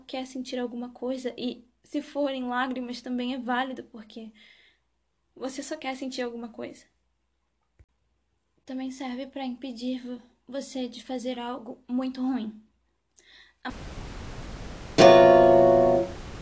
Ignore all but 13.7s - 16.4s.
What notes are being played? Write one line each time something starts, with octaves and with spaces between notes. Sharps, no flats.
C3 F#3 B3 F4 F#4 C#5